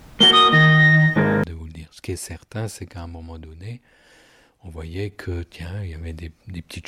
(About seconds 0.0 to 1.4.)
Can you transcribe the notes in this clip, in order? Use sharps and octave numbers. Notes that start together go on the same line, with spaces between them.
A#3 F#4 G7
D#6
D#3 A#6
G#2 D#3 A#3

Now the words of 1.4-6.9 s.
de vous le dire. Ce qui est certain, c'est qu'à un moment donné, on voyait que, tiens, il y avait des, petites